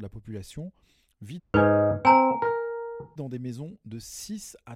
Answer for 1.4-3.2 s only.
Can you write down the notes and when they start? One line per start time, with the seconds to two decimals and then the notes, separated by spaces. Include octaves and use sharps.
1.54 G#2 D#4 B4 G#5
2.05 C4 G#5 A#5
2.42 A#4